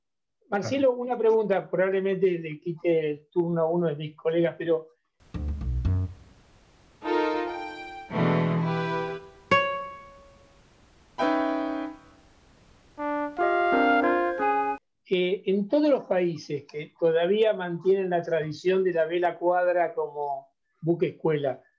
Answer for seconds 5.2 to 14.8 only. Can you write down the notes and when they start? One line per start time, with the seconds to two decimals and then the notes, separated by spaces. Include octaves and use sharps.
5.34 D2
5.48 G#3
5.61 B1
5.85 F#2
7.04 D#4 F4 A4 A#4
7.47 G5
8.11 B2 D3 E3 G#3 A3
8.63 E4 G4 B4
9.51 C#5
11.18 C#4 D#4 B4 E5 G5 B5
12.99 D4
13.38 F4 G4 D#5 F5
13.72 C4 D4 A#4
14.03 F4 C5 G#6
14.39 C#4 G#4 G#5